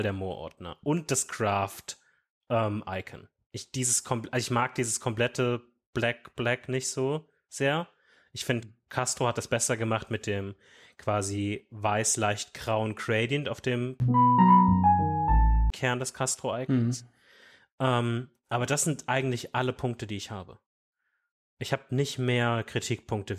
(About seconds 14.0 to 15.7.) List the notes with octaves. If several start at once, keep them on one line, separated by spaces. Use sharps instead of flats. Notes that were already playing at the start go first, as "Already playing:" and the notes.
Already playing: B2
B3
B5
F#3 A#5
B5
A#5
F#2
G#5
D#3
A1 A5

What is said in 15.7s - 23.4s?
Kern des Castro Icons. Mhm. Ähm, aber das sind eigentlich alle Punkte, die ich habe. Ich habe nicht mehr Kritikpunkte